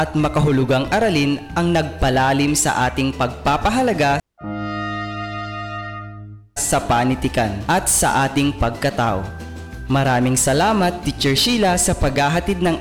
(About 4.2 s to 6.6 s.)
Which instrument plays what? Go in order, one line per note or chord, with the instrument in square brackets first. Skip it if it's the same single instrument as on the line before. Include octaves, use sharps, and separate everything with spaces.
[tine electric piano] G1 G#2 [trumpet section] D#5 F5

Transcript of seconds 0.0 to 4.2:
at makahulugang aralin ang nagpalalim sa ating pagpapahalaga